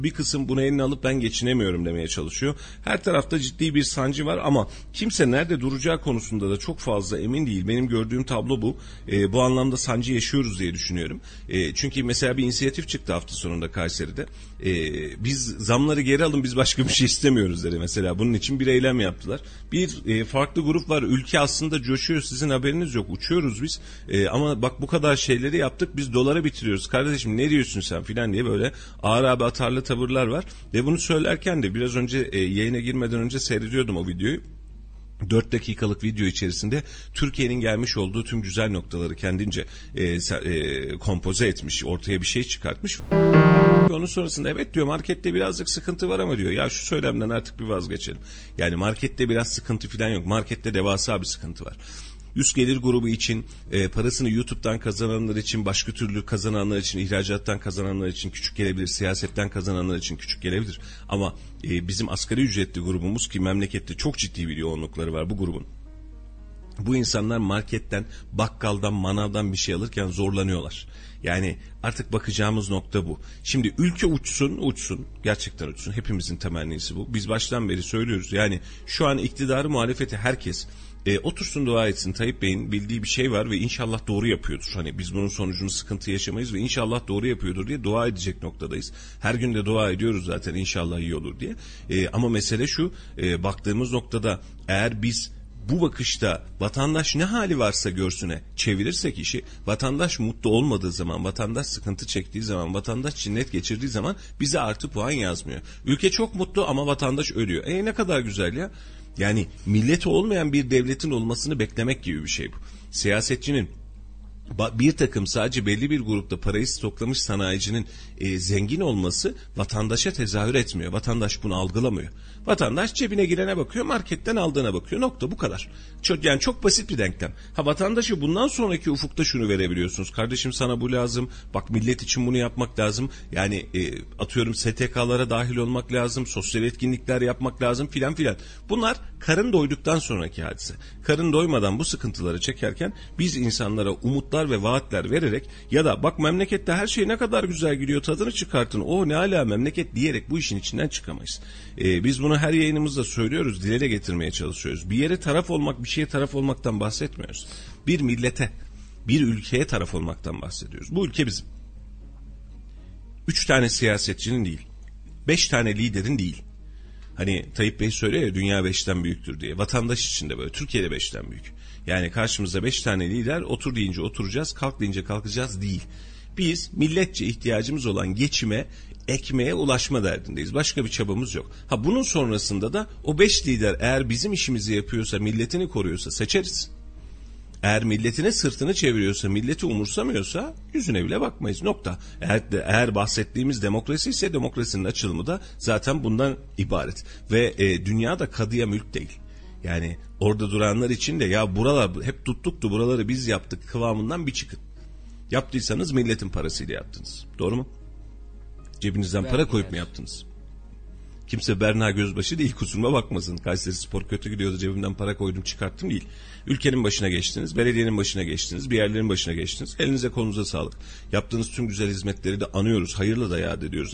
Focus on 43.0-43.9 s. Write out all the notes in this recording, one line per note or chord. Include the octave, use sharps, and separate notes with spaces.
E3 G3
D#3
F3
G3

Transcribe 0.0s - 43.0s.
Bir kısım bunu eline alıp ben geçinemiyorum demeye çalışıyor. Her tarafta ciddi bir sancı var ama kimse nerede duracağı konusunda da çok fazla emin değil. Benim gördüğüm tablo bu. E, bu anlamda sancı yaşıyoruz diye düşünüyorum. E, çünkü mesela bir inisiyatif çıktı hafta sonunda Kayseri'de. E, biz zamları geri alın biz başka bir şey istemiyoruz dedi mesela. Bunun için bir eylem yaptılar. Bir e, farklı grup var. Ülke aslında coşuyor. Sizin haberiniz yok. Uçuyoruz biz. E, ama bak bu kadar şeyleri yaptık. Biz dolara bitiriyoruz. Kardeşim ne diyorsun sen filan diye böyle ağır abi atarlı tavırlar var. Ve bunu söylerken de biraz önce e, yayına girmeden önce seyrediyordum o videoyu. 4 dakikalık video içerisinde Türkiye'nin gelmiş olduğu tüm güzel noktaları kendince e, e, kompoze etmiş, ortaya bir şey çıkartmış